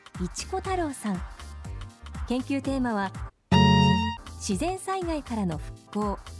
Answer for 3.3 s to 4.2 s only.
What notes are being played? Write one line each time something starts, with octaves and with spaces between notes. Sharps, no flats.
F2 C#3 F#3 A3 A#5